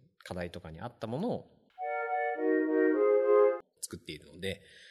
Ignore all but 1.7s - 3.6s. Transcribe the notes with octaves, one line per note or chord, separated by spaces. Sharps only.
A#4 D5 F#5
A#4 D5 F#5
D#4 F#4 A#4 D#5
D#4 F#4 A#4 D#5
F4 G#4 C5
F4 G#4 C5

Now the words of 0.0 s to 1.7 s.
課題とかに合ったものを